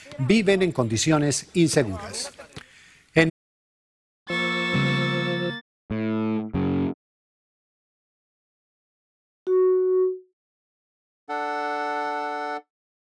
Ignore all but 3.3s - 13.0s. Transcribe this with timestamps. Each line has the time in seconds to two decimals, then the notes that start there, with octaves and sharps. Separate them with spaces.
4.30 F3 A#3 C#6 E6 A6
4.73 C#3 G3 B3
5.91 A2
6.54 F#2 C#3
9.47 F#4
11.29 D4 A4 F#5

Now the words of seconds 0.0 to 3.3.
viven en condiciones inseguras. En